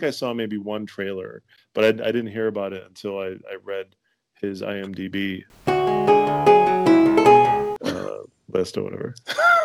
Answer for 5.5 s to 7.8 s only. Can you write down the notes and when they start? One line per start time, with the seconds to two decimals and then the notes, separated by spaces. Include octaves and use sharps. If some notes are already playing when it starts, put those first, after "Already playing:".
5.67 D2 F#4
5.87 G#3
6.07 D3 G#4
6.27 D2
6.46 F#3 G#4
6.67 F#3
6.86 C#2 E4
7.06 C#2
7.17 A4
7.25 B2 G#4
7.45 C#2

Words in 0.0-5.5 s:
I saw maybe one trailer, but I, I didn't hear about it until I, I read his IMDb